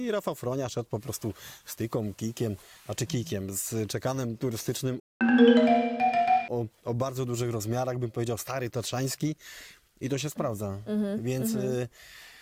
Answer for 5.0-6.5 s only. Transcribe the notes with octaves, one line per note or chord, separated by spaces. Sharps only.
A#3
B3
A#4
B4
D#5
F5
F#5
F5
F#5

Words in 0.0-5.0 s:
i Rafał Fronia szedł po prostu z tyką, kijkiem, a czy kijkiem, z czekanem turystycznym